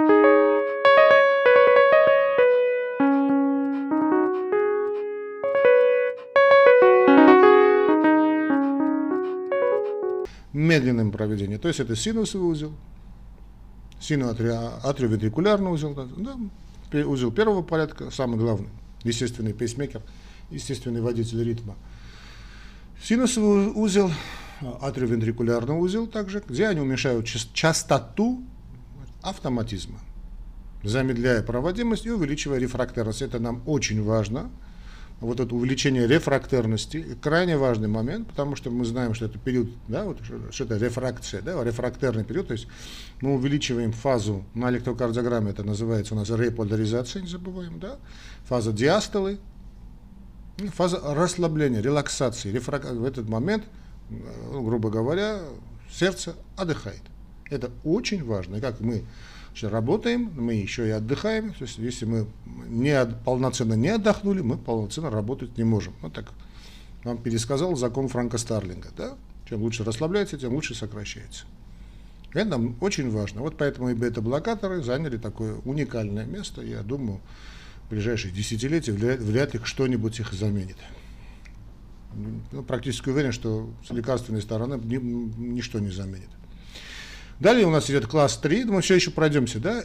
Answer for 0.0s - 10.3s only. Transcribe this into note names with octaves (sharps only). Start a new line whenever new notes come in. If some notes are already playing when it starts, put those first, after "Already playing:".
Already playing: D#4
G#4
C#5
C#5
D#5
C#5
B4
C#5
B4
C#5
D#5
C#5
B4
C#4
C#4
D#4
D#4
F#4
G#4
C#5
C#5
B4
C#5
C#5
B4
F#4
C#4
D#4
F#4
G#4
D#4
D#4
C#4
D#4
F#4
C#5
B4
G#4
F#4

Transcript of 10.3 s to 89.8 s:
медленным проведением. То есть это синусовый узел, синуатриовентрикулярный узел, да, узел первого порядка, самый главный, естественный пейсмейкер, естественный водитель ритма– Синусовый узел, атриовентрикулярный узел также, где они уменьшают частоту автоматизма, замедляя проводимость и увеличивая рефрактерность. Это нам очень важно. Вот это увеличение рефрактерности крайне важный момент, потому что мы знаем, что это период, да, вот, что это рефракция, да, рефрактерный период, то есть мы увеличиваем фазу на электрокардиограмме, это называется у нас реполяризация, не забываем, да, фаза диастолы, фаза расслабления, релаксации. В этот момент, грубо говоря, сердце отдыхает. Это очень важно. И как мы работаем, мы еще и отдыхаем. То есть, если мы не, полноценно не отдохнули, мы полноценно работать не можем. Вот так вам пересказал закон Франка Старлинга. Да? Чем лучше расслабляется, тем лучше сокращается. Это нам очень важно. Вот поэтому и бета-блокаторы заняли такое уникальное место. Я думаю, ближайшие десятилетия вряд, вряд ли что-нибудь их заменит. Ну, практически уверен, что с лекарственной стороны ни, ничто не заменит. Далее у нас идет класс 3, мы все еще пройдемся, да,